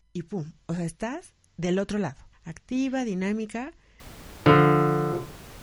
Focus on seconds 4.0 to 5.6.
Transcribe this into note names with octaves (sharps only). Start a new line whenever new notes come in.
D3 F3